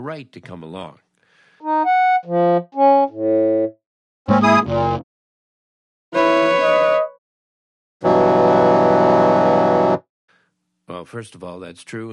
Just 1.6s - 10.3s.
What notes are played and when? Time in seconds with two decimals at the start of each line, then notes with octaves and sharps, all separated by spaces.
1.61 D#4
1.85 F#5
2.25 F3
2.75 C#4
3.10 A2
4.28 G#2 G#3 A#3 C4 C#4
4.43 E4 G#4 D#6
4.66 F#1 A#2
6.14 E4 B4 C#5
6.61 D#5
8.03 G2 B2 E3 F#3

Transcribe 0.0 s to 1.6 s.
Right to come along.